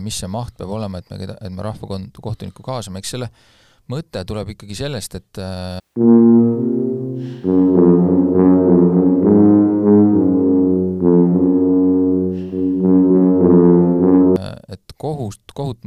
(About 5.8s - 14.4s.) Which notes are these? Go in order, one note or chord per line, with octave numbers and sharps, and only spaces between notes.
A#2
C3
F#2
F2
F#2
F#2
F2
F#2
G#2
G#2
F#2
F2
F#2
F#2
F#2
F#2
F2
F#2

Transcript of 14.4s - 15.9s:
et kohust, kohut